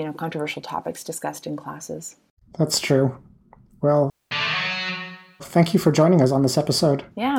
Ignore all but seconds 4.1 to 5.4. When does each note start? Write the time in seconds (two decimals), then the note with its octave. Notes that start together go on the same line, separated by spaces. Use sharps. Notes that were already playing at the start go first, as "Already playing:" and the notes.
4.32 D3
4.40 A3
4.47 D#3
4.54 F#3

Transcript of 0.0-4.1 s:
know controversial topics discussed in classes. That's true. Well,